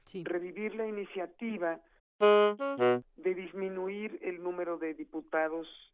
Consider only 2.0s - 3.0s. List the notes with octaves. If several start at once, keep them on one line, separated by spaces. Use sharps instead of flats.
G#3
C#4
B2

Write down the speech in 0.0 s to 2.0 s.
revivir la iniciativa